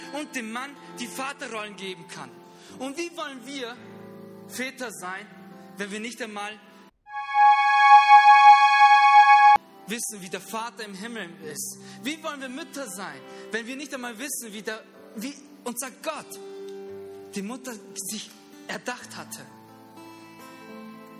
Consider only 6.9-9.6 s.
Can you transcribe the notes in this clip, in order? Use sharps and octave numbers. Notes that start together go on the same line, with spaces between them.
G#5 C#6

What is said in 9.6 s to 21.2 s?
wissen, wie der Vater im Himmel ist? Wie wollen wir Mütter sein, wenn wir nicht einmal wissen, wie, der, wie unser Gott die Mutter sich erdacht hatte?